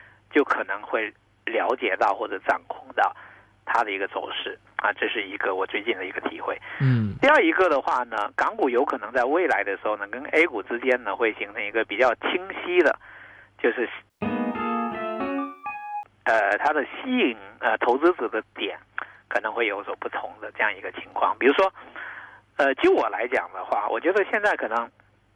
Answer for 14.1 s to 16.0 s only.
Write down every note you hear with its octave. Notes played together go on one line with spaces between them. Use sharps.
G#3 A#3 B3 D#4
A#3 F4 G#4 A4 F5
A3 F4 E5
C#4 F#4
D6
G#5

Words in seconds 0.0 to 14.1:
就可能会了解到或者掌控到它的一个走势啊，这是一个我最近的一个体会。嗯第二一个的话呢，港股有可能在未来的时候呢，跟 A 股之间呢会形成一个比较清晰的，就是